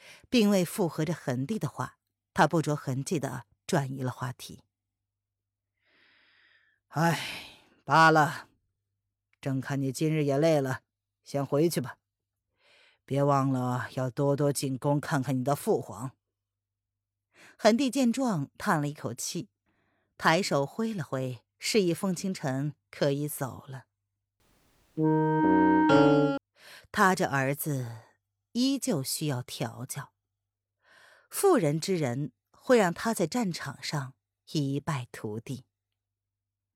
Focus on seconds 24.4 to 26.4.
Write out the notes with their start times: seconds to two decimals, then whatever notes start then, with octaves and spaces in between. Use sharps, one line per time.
24.98 D#3 D#4
25.43 F#2
25.89 D3 C#4